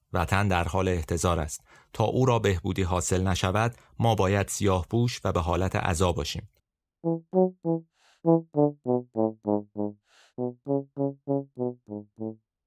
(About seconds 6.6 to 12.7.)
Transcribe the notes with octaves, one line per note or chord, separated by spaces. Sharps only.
E3
F#3
E3
E3
D3
B2
A2
G#2
G#2
B2
C#3
C#3
C#3
B2
G#2
A2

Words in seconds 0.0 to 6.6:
وطن در حال احتضار است. تا او را بهبودی حاصل نشود ما باید سیاه پوش و به حالت عذاب باشیم.